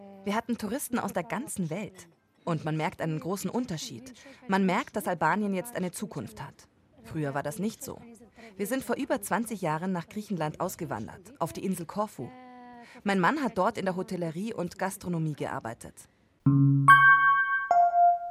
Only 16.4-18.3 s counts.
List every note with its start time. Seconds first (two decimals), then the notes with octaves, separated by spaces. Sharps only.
16.46 C#3
16.88 C#6 G6
17.71 F5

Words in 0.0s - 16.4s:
Wir hatten Touristen aus der ganzen Welt. Und man merkt einen großen Unterschied. Man merkt, dass Albanien jetzt eine Zukunft hat. Früher war das nicht so. Wir sind vor über 20 Jahren nach Griechenland ausgewandert, auf die Insel Korfu. Mein Mann hat dort in der Hotellerie und Gastronomie gearbeitet.